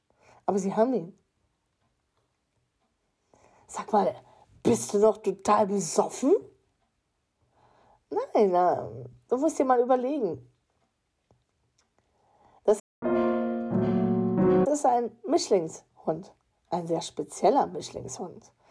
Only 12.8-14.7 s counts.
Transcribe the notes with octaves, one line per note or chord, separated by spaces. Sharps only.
A#3 F4 C5 D#5
A#2 F#3 A3
D#3 F#3 C4 F#4